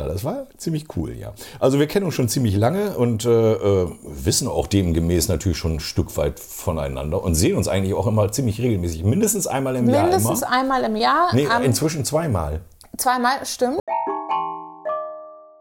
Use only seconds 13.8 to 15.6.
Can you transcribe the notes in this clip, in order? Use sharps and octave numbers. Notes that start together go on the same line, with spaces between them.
E5 G5 A5 A#5
D#4 G4 G#5 C#6
G5 A5 C6 C#6
D#5 F5 D6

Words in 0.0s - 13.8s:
Das war ziemlich cool, ja. Also wir kennen uns schon ziemlich lange und äh, äh, wissen auch demgemäß natürlich schon ein Stück weit voneinander und sehen uns eigentlich auch immer ziemlich regelmäßig. Mindestens einmal im mindestens Jahr einmal im Jahr. Nee, inzwischen zweimal. zweimal, stimmt.